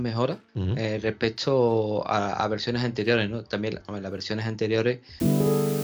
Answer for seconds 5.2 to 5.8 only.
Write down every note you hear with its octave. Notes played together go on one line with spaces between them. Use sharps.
D3 G3 B3 E4
G#4
A4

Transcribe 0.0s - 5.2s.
mejoras eh, respecto a, versiones anteriores, ¿no? También las versiones anteriores